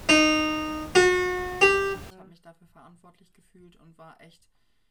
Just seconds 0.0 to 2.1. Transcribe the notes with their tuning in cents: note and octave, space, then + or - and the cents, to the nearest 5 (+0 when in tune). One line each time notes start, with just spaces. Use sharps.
D#4 -15
F#4 -35
G4 +5